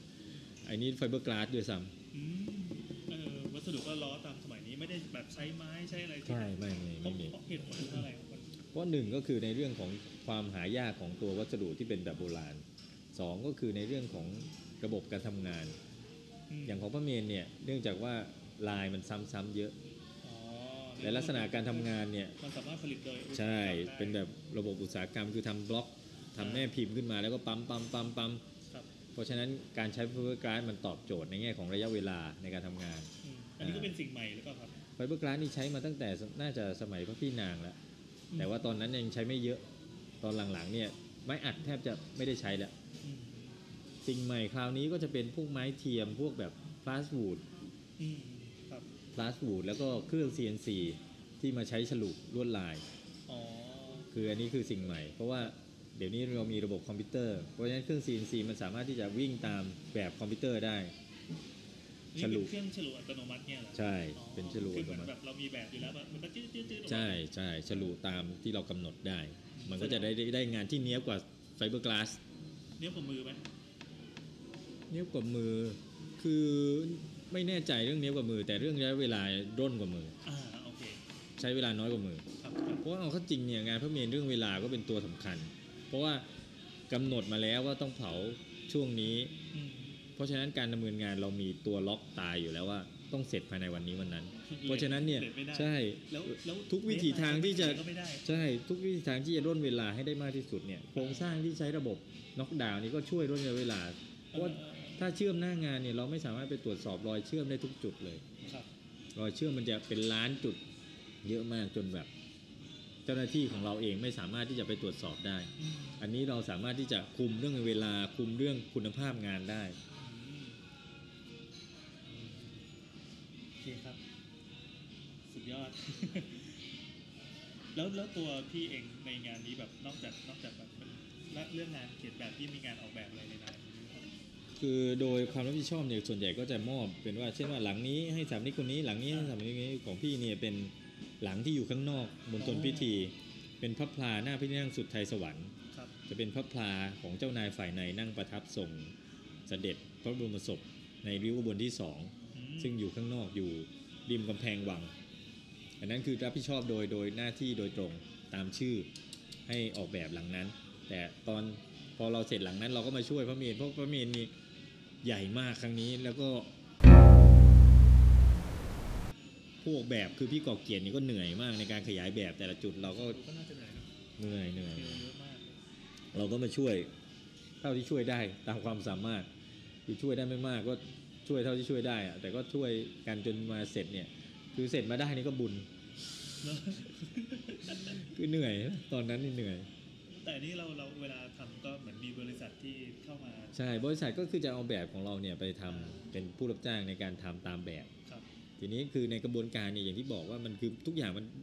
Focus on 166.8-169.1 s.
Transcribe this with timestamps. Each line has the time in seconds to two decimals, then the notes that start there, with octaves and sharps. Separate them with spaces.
166.84 B1 F2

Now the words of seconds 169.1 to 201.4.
ผู้ออกแบบคือพี่กอเกียรตินี่ก็เหนื่อยมากในการขยายแบบแต่ละจุดเราก็ดูก็น่าจะเหนื่อยนะเหนื่อยเหนื่อยคิวเยอะมากเลยเราก็มาช่วยเท่าที่ช่วยได้ตามความสามารถคือช่วยได้ไม่มากก็ช่วยเท่าที่ช่วยได้อะแต่ก็ช่วยกันจนมาเสร็จเนี่ยคือเสร็จมาได้นี่ก็บุญเนอะคือเหนื่อยนะตอนนั้นนี่เหนื่อยแต่อันนี้เราเราเวลาทำก็เหมือนมีบริษัทที่เข้ามา ใช่บริษัทก็คือจะเอาแบบของเราเนี่ยไปทำเป็นผู้รับจ้างในการทำตามแบบครับทีนี้คือในกระบวนการเนี่ยอย่างที่บอกว่ามันคือทุกอย่างมัน